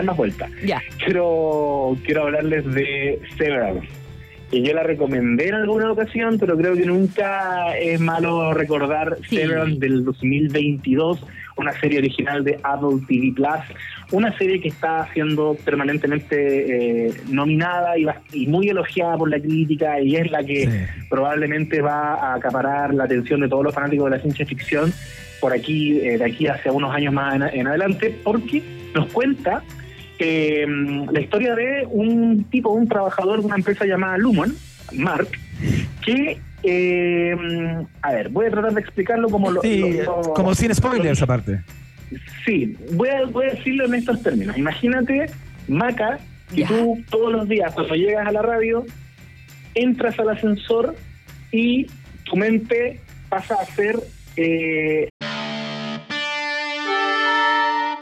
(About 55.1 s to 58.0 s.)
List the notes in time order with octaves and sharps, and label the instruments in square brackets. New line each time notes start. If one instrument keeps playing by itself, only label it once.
[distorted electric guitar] D2
D4
[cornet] G4 [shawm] A4
[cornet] A#5